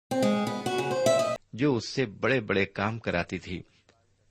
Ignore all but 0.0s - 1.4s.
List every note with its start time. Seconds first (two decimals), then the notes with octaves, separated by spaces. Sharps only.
0.11 C4
0.22 G#3
0.47 B3
0.66 F#4
0.78 C#3
0.91 C5
1.06 E5
1.19 D#5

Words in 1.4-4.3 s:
جو اس سے بڑے بڑے کام کراتی تھی۔